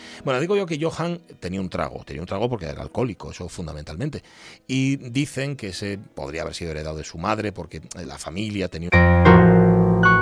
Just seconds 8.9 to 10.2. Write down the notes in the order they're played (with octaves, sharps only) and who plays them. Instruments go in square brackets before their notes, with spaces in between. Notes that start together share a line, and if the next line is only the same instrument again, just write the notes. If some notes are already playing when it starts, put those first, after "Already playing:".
[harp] F2 A#6 D7
A1 F3 F#4 A#4 C5
C#6 F#6